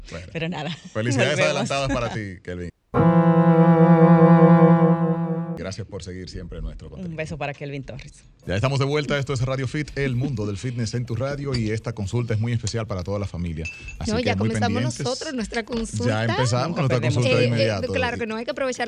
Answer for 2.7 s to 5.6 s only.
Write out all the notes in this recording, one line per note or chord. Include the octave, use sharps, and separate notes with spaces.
E3 F3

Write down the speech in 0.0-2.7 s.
Bueno. Pero nada. Felicidades adelantadas para ti, Kelvin.